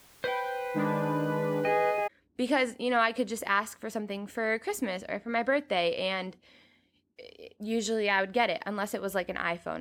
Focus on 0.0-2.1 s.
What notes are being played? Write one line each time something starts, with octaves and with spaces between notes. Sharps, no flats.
B4 C5 G5
D#3 G#3 D4
G#4 D#5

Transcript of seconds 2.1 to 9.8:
because, you know, I could just ask for something for Christmas or for my birthday and usually I would get it unless it was like an iPhone.